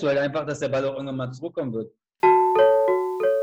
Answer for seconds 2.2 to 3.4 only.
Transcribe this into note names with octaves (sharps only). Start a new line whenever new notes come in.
F#4 A5
A4 C#5
F#4
A4 C#5